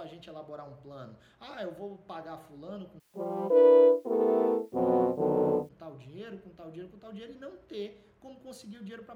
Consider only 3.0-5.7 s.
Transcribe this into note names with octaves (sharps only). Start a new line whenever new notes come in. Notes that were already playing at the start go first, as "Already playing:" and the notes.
F3 G3
D4 E4 A#4 B4
A3 B3 E4 G4 A4 A#4
F2 B2 F#3 B3 C4 F#4
F2 D3 D#3 F#3 B3 A4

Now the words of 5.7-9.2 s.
tal dinheiro, com tal dinheiro, com tal dinheiro e não ter como conseguir o dinheiro para